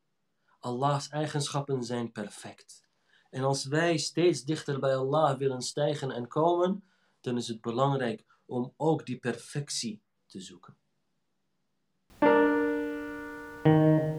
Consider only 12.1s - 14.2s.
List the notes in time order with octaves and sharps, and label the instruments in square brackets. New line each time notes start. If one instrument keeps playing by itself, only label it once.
[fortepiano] D4 A#4
[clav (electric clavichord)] D#3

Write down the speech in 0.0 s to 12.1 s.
Allah's eigenschappen zijn perfect. En als wij steeds dichter bij Allah willen stijgen en komen, dan is het belangrijk om ook die perfectie te zoeken.